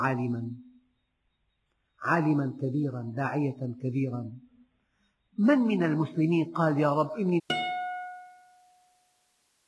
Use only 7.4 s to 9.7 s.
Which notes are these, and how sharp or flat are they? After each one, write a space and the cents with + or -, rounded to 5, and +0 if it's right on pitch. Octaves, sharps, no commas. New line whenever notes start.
F#5 -30